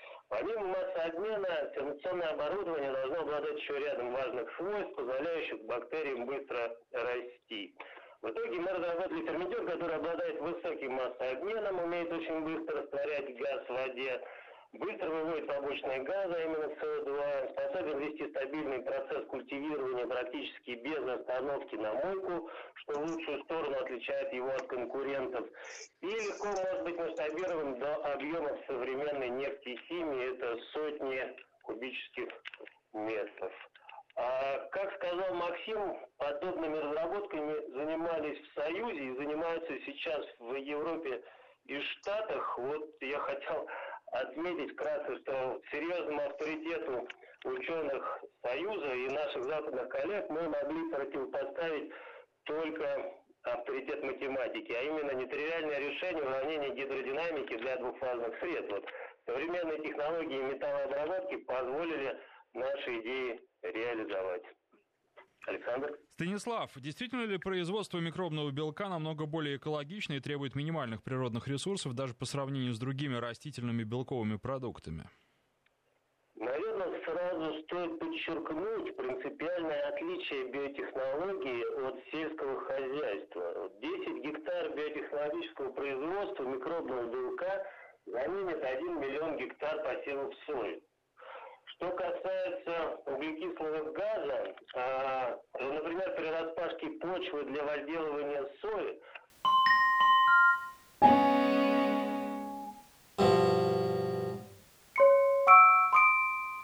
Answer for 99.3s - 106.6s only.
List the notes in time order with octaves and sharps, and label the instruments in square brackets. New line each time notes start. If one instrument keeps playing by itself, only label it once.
[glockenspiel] C6
A#6
C6
F6
[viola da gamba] G#3 B3 C#4 [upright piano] G#5
[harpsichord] G2 B2 F3
[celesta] C#5 C6 C#7
F#5 C#6 E6 D7
C6 D#6 D7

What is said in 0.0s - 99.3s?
Помимо массообмена, ферментационное оборудование должно обладать еще рядом важных свойств, позволяющих бактериям быстро расти. В итоге мы разработали ферментер, который обладает высоким массообменом, умеет очень быстро растворять газ в воде, быстро выводит побочные газы, а именно СО2, способен вести стабильный процесс культивирования практически без остановки на мойку, что в лучшую сторону отличает его от конкурентов, и легко может быть масштабирован до объемов современной нефти и химии, это сотни кубических метров. А, как сказал Максим, подобными разработками занимались в Союзе и занимаются сейчас в Европе и Штатах. Вот я хотел отметить вкратце, что серьезному авторитету ученых Союза и наших западных коллег мы могли противопоставить только авторитет математики, а именно нетривиальное решение уравнения гидродинамики для двухфазных сред. Вот современные технологии металлообработки позволили наши идеи реализовать. Александр? Станислав, действительно ли производство микробного белка намного более экологично и требует минимальных природных ресурсов даже по сравнению с другими растительными белковыми продуктами? Наверное, сразу стоит подчеркнуть принципиальное отличие биотехнологии от сельского хозяйства. 10 гектар биотехнологического производства микробного белка заменит 1 миллион гектар посевов сои. Что касается углекислого газа, а, например, при распашке почвы для возделывания сои